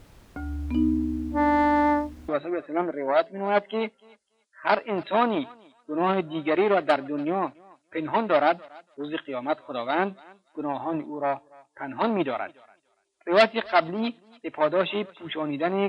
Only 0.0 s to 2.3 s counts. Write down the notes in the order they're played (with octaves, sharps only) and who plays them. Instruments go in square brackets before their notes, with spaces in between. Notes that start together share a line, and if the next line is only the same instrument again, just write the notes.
[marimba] D2
B3 D#4
[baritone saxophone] D4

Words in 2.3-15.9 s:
و سلم روایت نماید که هر انسانی گناه دیگری را در دنیا پنهان دارد روز قیامت خداوند گناهان او را پنهان میدارد. روایت قبلی به پاداش پوشانیدن